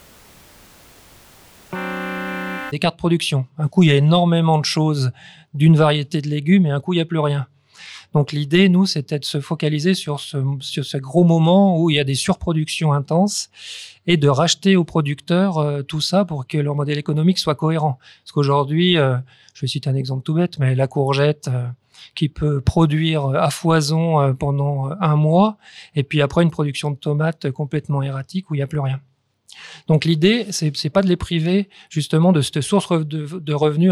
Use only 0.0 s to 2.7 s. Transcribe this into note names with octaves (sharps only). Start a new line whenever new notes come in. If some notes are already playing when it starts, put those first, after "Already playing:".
F#3 C4 D4